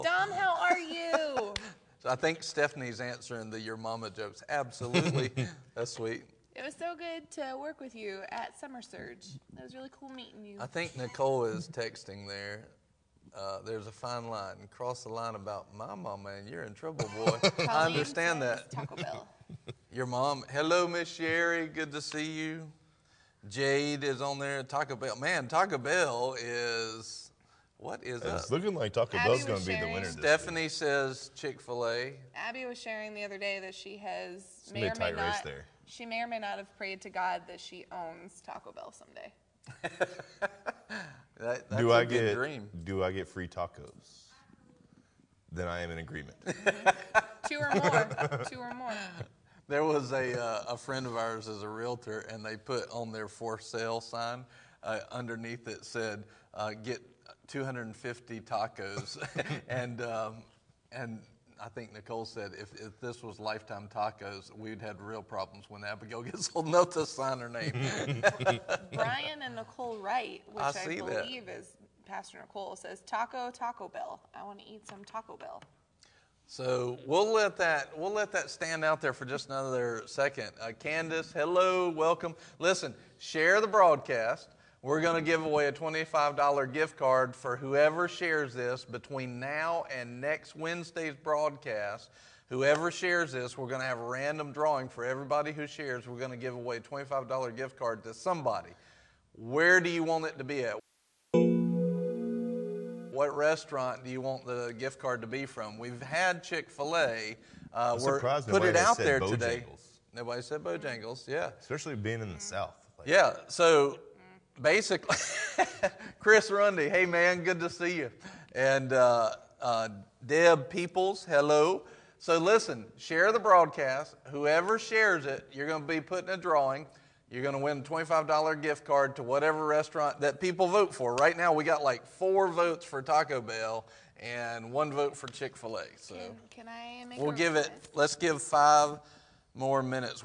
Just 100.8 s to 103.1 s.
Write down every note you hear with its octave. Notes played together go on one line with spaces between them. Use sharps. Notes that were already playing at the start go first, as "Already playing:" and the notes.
F3 A#3 G#4 B4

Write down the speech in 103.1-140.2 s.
What restaurant do you want the gift card to be from? We've had Chick Fil A. Uh, we're- put it out there today. Bojangles. Nobody said Bojangles. Yeah, Especially being in the South. Like, yeah. So basically, Chris Rundy, hey man, good to see you, and uh, uh, Deb Peoples, hello. So listen, share the broadcast. Whoever shares it, you're going to be put in a drawing. You're going to win a $25 gift card to whatever restaurant that people vote for. Right now, we got like four votes for Taco Bell and one vote for Chick Fil A. So. Can, can I make We'll a give it, let's give five more minutes.